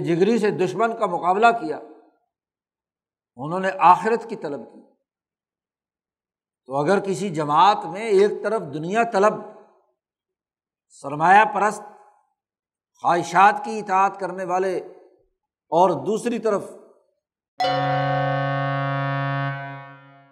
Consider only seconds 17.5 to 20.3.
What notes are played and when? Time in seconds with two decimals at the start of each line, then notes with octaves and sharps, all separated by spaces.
17.60 C#3 C5 F#5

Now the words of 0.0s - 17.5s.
جگری سے دشمن کا مقابلہ کیا، انہوں نے آخرت کی طلب کی۔ تو اگر کسی جماعت میں ایک طرف دنیا طلب، سرمایہ پرست، خواہشات کی اطاعت کرنے والے اور دوسری طرف